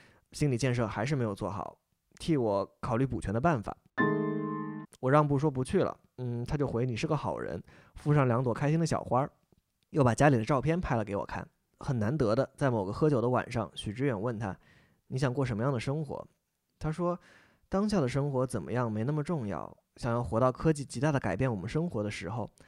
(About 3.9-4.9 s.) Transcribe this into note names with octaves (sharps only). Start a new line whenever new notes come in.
D#3 G#3 A3 C6 A6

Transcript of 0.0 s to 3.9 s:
心理建设还是没有做好，替我考虑补全的办法。